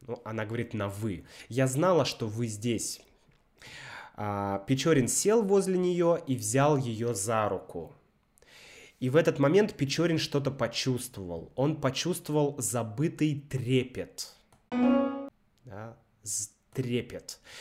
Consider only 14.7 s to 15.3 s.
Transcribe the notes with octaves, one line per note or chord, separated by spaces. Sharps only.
B3
C#4